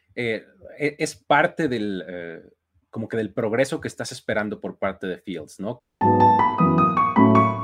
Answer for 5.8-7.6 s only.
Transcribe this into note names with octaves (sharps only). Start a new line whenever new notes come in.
G#2 F#3 B3 A5
A5
B5
F#2 E3 B3 D#6
D#6
C#6
A2 F#3 A3 C#4 B5
C#6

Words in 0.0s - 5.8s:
eh, e, es parte del, eh, como que del progreso que estás esperando por parte de Fields, ¿no?